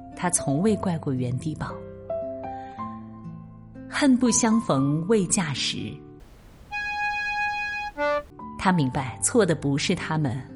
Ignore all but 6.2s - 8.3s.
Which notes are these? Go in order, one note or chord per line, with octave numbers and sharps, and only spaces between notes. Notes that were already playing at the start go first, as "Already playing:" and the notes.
G#5
D4